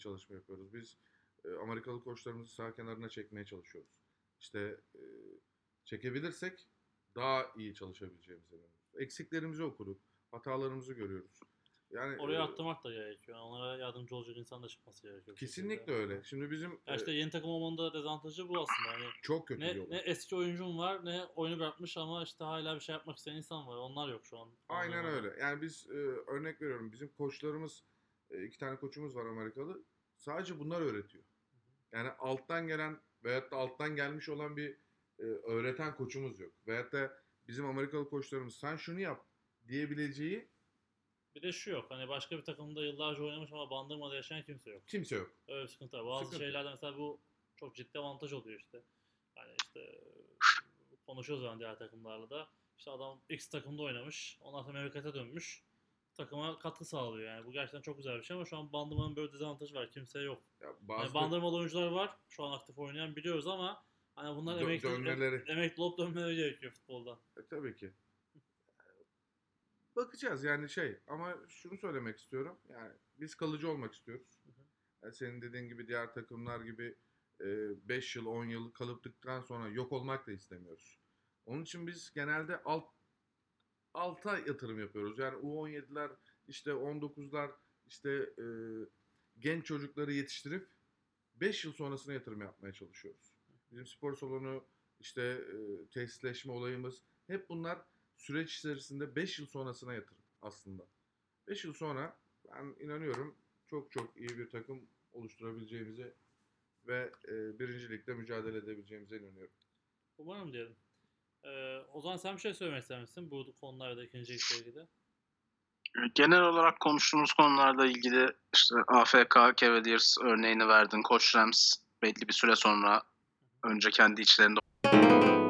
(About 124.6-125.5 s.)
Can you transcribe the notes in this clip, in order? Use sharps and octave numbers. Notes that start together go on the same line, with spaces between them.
C#4
G#2 F3 A3 C4
A#3
B3
B3 C4